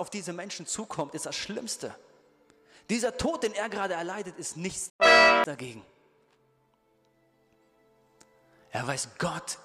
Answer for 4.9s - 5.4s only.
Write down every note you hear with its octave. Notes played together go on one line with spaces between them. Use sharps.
G3 A#3 E4 E5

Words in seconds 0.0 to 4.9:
auf diese Menschen zukommt, ist das Schlimmste. Dieser Tod, den er gerade erleidet, ist nichts